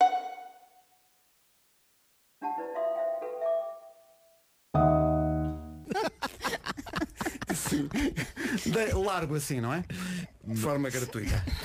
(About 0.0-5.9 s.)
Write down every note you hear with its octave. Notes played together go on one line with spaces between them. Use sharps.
F#5
C#4 D4 F4 G4 F#5 A5
E4 B4 C5 D5
F4 F#4 E5 F5 C6 D#6
C5 E5 F5 G5
F#4 G4 A4 B4 G5
E5 G5 D6
D#2 D#5 E5 F#5 D#6